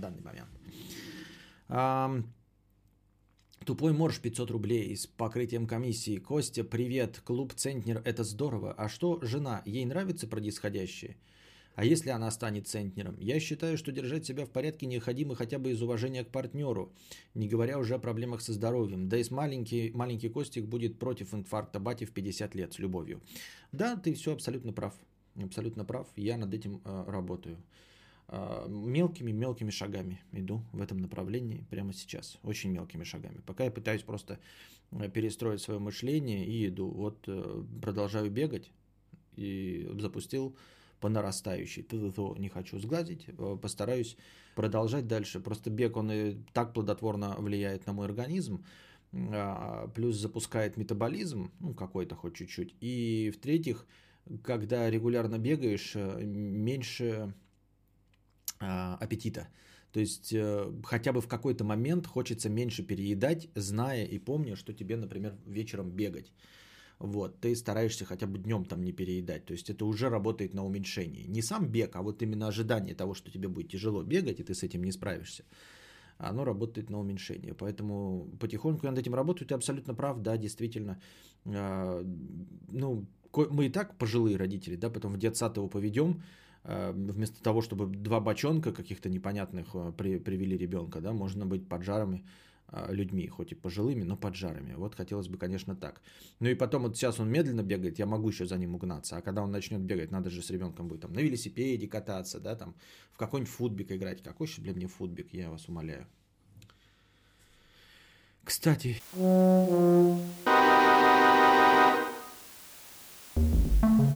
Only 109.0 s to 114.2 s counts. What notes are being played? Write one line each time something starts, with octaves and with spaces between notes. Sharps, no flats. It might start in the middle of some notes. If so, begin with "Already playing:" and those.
F#3
F3
B3 C4 D#4 F#4 G4 A#4
D#2
A1
G1
A3
C#3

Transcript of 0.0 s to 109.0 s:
данный момент. Тупой морж 500 рублей с покрытием комиссии. Костя, привет. Клуб Центнер, это здорово. А что жена? Ей нравится происходящее? А если она станет центнером? Я считаю, что держать себя в порядке необходимо хотя бы из уважения к партнеру, не говоря уже о проблемах со здоровьем. Да и маленький, маленький Костик будет против инфаркта бати в 50 лет с любовью. Да, ты все абсолютно прав. Абсолютно прав. Я над этим э, работаю. Мелкими-мелкими шагами иду в этом направлении прямо сейчас. Очень мелкими шагами. Пока я пытаюсь просто э, перестроить свое мышление и иду. Вот э, продолжаю бегать и запустил по нарастающей. Не хочу сглазить, э, постараюсь продолжать дальше. Просто бег, он и так плодотворно влияет на мой организм, а, плюс запускает метаболизм, ну какой-то хоть чуть-чуть. И в-третьих, когда регулярно бегаешь, меньше а, аппетита. То есть э, хотя бы в какой-то момент хочется меньше переедать, зная и помня, что тебе, например, вечером бегать. Вот, ты стараешься хотя бы днем там не переедать. То есть это уже работает на уменьшение. Не сам бег, а вот именно ожидание того, что тебе будет тяжело бегать, и ты с этим не справишься. Оно работает на уменьшение. Поэтому потихоньку над этим работаю. Ты абсолютно прав, да, действительно. А, ну, мы и так пожилые родители, да, потом в детсад его поведем, а, вместо того, чтобы два бочонка каких-то непонятных при, привели ребенка, да, можно быть поджарами а, людьми, хоть и пожилыми, но поджарами. Вот хотелось бы, конечно, так. Ну и потом вот сейчас он медленно бегает, я могу еще за ним угнаться. А когда он начнет бегать, надо же с ребенком будет там на велосипеде кататься, да, там в какой-нибудь футбик играть. Какой еще для меня футбик, я вас умоляю. Кстати,